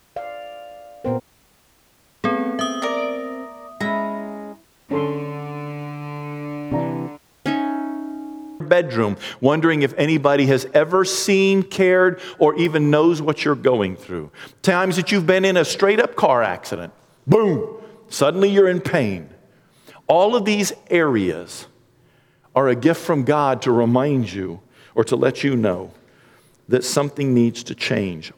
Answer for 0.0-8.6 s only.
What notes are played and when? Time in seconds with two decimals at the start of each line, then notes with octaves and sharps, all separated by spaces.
0.16 D5 F5
1.04 A#2 B3 C4 A#4
2.24 A3 B3 C4 G#4 C#5
2.59 C4 E5 D#6
2.82 A#4 D5
3.80 G#3 C#4 E4 A#5
4.91 D3 C#4 A4 C6
6.72 C3 D#3 E3 D4 A#5
7.46 C#4 D#4 E5